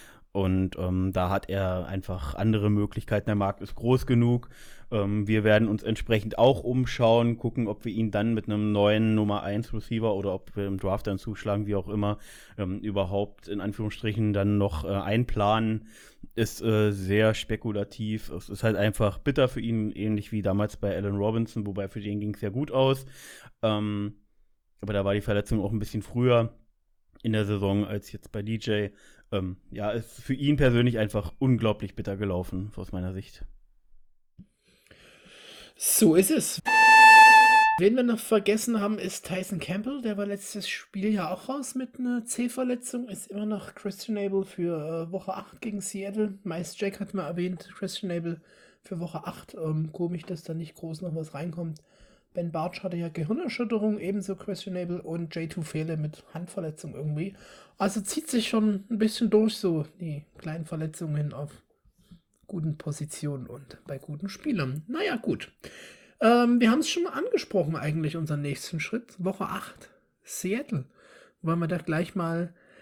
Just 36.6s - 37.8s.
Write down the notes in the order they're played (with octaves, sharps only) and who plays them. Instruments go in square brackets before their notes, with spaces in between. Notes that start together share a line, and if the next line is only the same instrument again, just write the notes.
[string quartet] A5